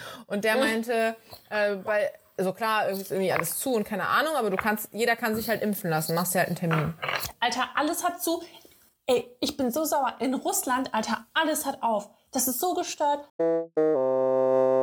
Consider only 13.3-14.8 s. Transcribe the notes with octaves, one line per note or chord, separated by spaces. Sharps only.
E3
D#3
C3